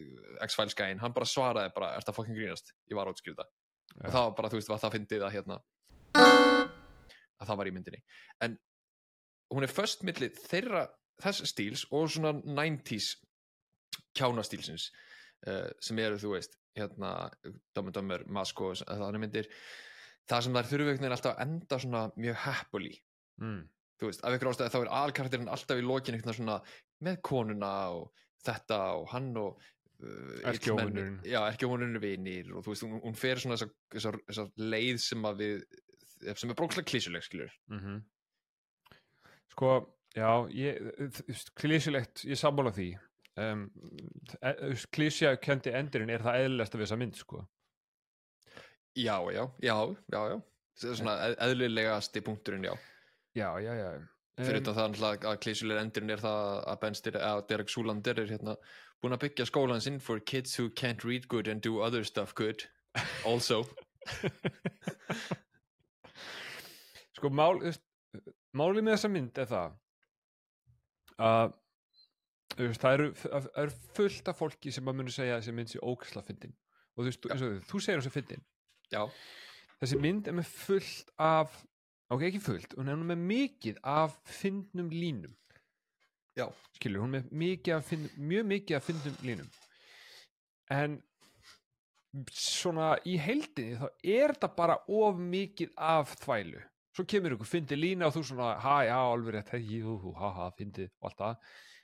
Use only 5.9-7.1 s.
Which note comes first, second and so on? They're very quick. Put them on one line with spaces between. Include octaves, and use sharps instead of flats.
D4 B3 C#4 C5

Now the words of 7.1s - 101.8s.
að það var í myndinni. En hún er först milli þeirra þess stíls og svona 90s kjánastílsins uh, sem eru, þú veist hérna, Dömmur Dömmur, Mask og þannig myndir. Það sem þær veginn alltaf að enda svona mjög happily. Mm. Þú veist, af ykkur ástæði þá er alkarakterinn alltaf í lokin eitthvað svona með konuna og þetta og hann og uh, Erkióvinurinn. illmenn- já, erkjómunurinn vinir og þú veist, hún, hún fer svona þessa, þessa, þessa leið sem að við sem er brókslega klísuleg skilur Mm Sko, já, ég, klísilegt, ég sammála því. Um, klísja kendi endurinn er það eðlilegast af þessa mynd, sko. já, já, já, já, já svona eð- eðlilegasti punkturinn, já Já, já, já. fyrir Um, utan það að klísulegur endurinn er það að Ben Stiller, að Derek Súlander er hérna búin að byggja skólan sinn for kids who can't read good and do other stuff good also. Sko, mál, þú málið með þessa mynd er það að þú það eru, það eru fullt af fólki sem að muni segja að þessi mynd sé ókvæsla fyndin. Og þú og þú segir þessu fyndin. Þessi mynd er með fullt af ok, ekki fullt, hún er með mikið af fyndnum línum. Já, skilur, hún er með mikið af fyndum, mjög mikið af fyndum línum. En svona í heildinni þá er þetta bara of mikið af þvælu. Svo kemur ykkur fyndi lína og þú svona ha, já, alveg rétt, hei, jú, hú, ha, ha, fyndi og allt það,